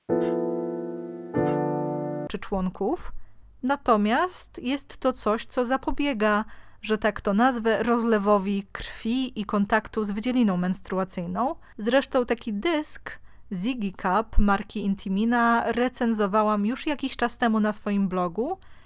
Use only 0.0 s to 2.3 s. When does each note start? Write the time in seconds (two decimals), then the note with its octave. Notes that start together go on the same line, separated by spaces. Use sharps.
0.09 F3 B3 E4 A4
1.34 D3 F3 B3 D4 A4